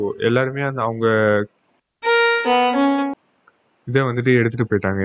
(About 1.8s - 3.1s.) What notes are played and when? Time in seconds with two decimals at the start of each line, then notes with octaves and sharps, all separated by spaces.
2.04 A#4
2.47 B3
2.75 C#4